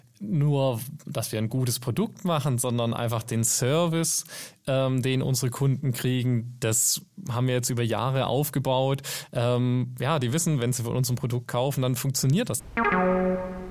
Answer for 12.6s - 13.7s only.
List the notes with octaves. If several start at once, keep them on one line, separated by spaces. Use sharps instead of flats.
A#3
G#4
F#3